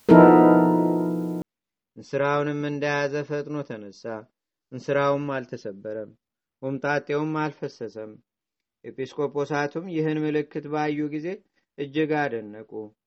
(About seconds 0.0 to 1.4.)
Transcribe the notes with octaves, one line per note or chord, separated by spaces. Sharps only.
F3 B3 D#4 E4 A4 A#4